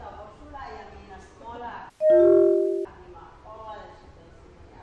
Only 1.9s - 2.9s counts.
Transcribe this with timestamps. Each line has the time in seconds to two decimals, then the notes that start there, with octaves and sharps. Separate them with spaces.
2.00 D#5
2.10 F4
2.20 G4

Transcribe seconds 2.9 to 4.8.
קדימה, אחורה, לשחרר סימני